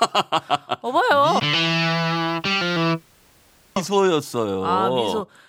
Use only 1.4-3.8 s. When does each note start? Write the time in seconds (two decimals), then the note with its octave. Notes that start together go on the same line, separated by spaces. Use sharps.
1.43 D3
1.53 E3
2.45 G3
2.61 F3
2.76 E3